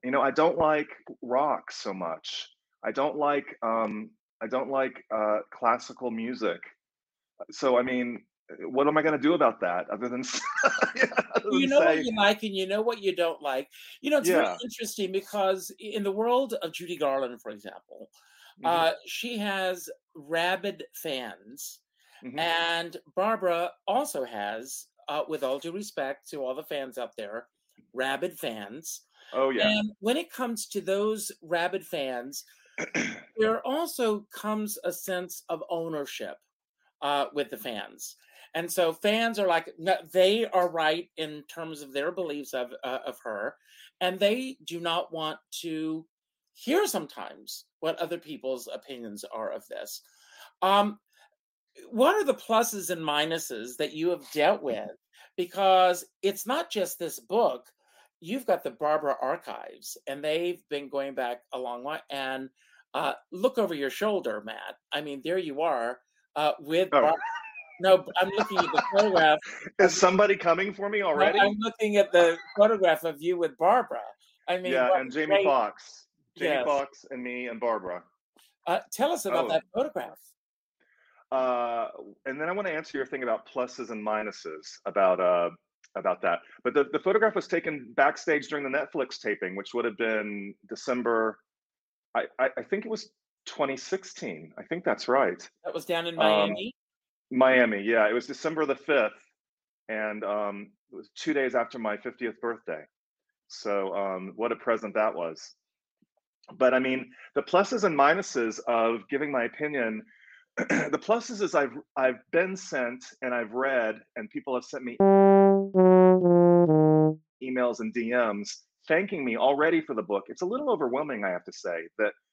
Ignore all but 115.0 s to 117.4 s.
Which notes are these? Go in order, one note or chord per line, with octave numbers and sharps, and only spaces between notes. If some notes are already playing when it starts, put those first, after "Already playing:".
Already playing: G3
F#3
F3
D#3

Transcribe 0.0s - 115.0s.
You know, I don't like rock so much. I don't like um, I don't like uh, classical music. So I mean, what am I going to do about that other than, other you know say, what you like and you know what you don't like. You know, it's Yeah. very interesting because in the world of Judy Garland, for example, Mhm, uh, she has rabid fans, mhm. and Barbra also has, uh, with all due respect to all the fans out there, rabid fans. oh yeah, And when it comes to those rabid fans, there also comes a sense of ownership uh, with the fans. And so fans are like, no, they are right in terms of their beliefs of, uh, of her. And they do not want to hear sometimes what other people's opinions are of this. Um, what are the pluses and minuses that you have dealt with? Because it's not just this book. You've got the Barbra archives, and they've been going back a long way. And uh, look over your shoulder, Matt. I mean, there you are uh, with. Oh. Bar- no, I'm looking at the photograph. is somebody coming for me already? I'm looking at the photograph of you with Barbra. I mean, yeah, and Jamie great- Foxx, Jamie Yes. Foxx, and me and Barbra. Uh, tell us about Oh. that photograph. Uh, and then I want to answer your thing about pluses and minuses about uh, about that. But the, the photograph was taken backstage during the Netflix taping, which would have been December. I, I, I think it was 2016. I think that's right. That was down in Um, Miami. Miami, yeah, it was December the 5th, and um, it was two days after my 50th birthday. So, um, what a present that was. But I mean, the pluses and minuses of giving my opinion. the pluses is I've I've been sent and I've read, and people have sent me